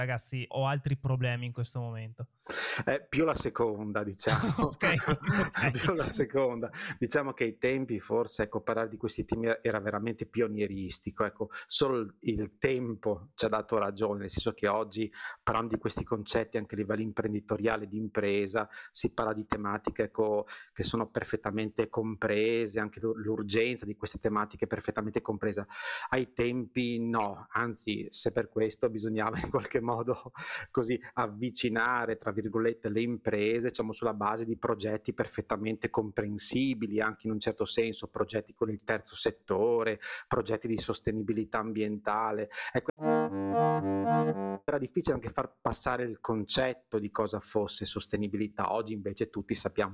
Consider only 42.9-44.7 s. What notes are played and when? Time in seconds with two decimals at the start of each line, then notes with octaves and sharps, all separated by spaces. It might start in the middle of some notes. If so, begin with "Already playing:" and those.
43.00 D#3
43.05 A#3
43.27 G2
43.52 A#3
43.57 D#3
43.78 G2
44.04 D#3 A#3
44.29 G2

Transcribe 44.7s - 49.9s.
era difficile anche far passare il concetto di cosa fosse sostenibilità. Oggi invece tutti sappiamo